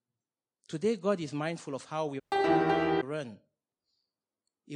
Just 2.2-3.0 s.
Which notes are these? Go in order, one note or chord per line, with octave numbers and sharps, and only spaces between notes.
G4
E2 D#3 E4
G4